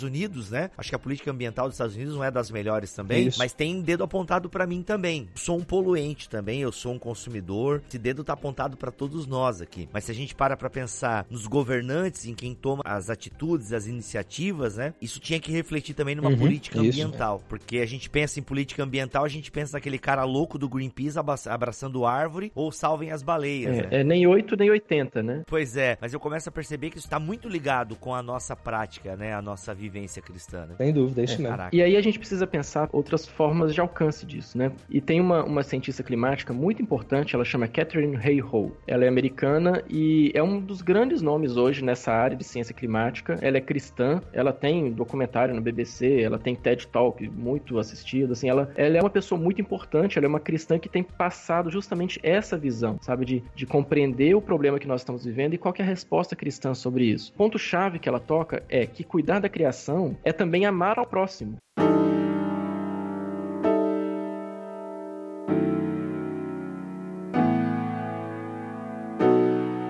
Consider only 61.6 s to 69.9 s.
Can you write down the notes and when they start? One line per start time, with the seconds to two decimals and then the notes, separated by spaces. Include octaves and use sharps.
61.77 G2 E3 G3 D#4 A4
63.63 G3 D#4 A4 E5
65.48 F#2 D#3 A3 E4
67.34 A2 E3 B3
69.19 B2 F#3 B3 D#4 A4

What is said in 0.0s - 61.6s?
Unidos, né? Acho que a política ambiental dos Estados Unidos não é das melhores também, Isso. mas tem dedo apontado para mim também. Sou um poluente também, eu sou um consumidor. Esse dedo tá apontado para todos nós aqui. Mas se a gente para para pensar nos governantes, em quem toma as atitudes, as iniciativas, né? Isso tinha que refletir também numa uhum, política ambiental, isso. porque a gente pensa em política ambiental, a gente pensa naquele cara louco do Greenpeace abraçando árvore ou salvem as baleias. É, né? é nem 8 nem 80, né? Pois é, mas eu começo a perceber que isso está muito ligado com a nossa prática, né? A nossa vivência cristã. Né? Sem dúvida, é isso é, mesmo. Caraca. E aí a gente precisa pensar outras formas de alcance disso, né? E tem uma, uma cientista climática muito importante, ela chama Catherine Hayhoe. Ela é americana e é um dos grandes nomes hoje nessa área de ciência climática. Ela é cristã, ela tem documentário no BBC, ela tem TED Talk muito assistido, assim, ela, ela é uma pessoa muito importante, ela é uma cristã que tem passado justamente essa visão, sabe, de, de compreender o problema que nós estamos vivendo e qual é a resposta cristã sobre isso. Ponto chave que ela toca é que cuidar da criação é também amar ao próximo.